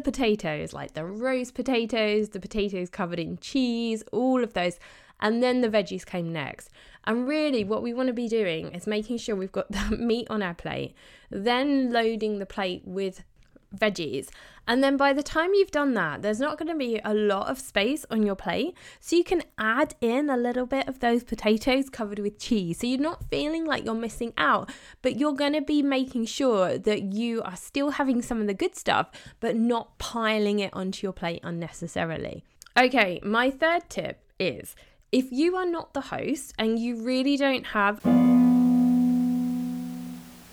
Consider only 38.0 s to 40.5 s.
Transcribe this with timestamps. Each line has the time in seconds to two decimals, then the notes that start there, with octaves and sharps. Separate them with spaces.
38.04 F3 B3 D5 F5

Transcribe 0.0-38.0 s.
potatoes, like the roast potatoes, the potatoes covered in cheese, all of those. And then the veggies came next. And really, what we want to be doing is making sure we've got the meat on our plate, then loading the plate with veggies. And then by the time you've done that, there's not going to be a lot of space on your plate. So you can add in a little bit of those potatoes covered with cheese. So you're not feeling like you're missing out, but you're going to be making sure that you are still having some of the good stuff, but not piling it onto your plate unnecessarily. Okay, my third tip is if you are not the host and you really don't have